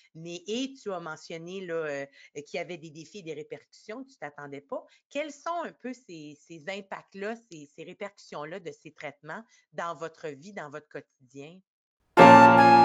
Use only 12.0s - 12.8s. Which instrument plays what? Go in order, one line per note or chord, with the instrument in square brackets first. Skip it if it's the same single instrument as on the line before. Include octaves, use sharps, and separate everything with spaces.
[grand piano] A#2 F3 A#3 C#4 F4 [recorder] A5
[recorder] G#5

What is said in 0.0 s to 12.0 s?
mais et tu as mentionné là, qu'il y avait des défis et des répercussions, tu ne t'attendais pas. Quels sont un peu ces, ces impacts-là, ces, ces répercussions-là de ces traitements dans votre vie, dans votre quotidien?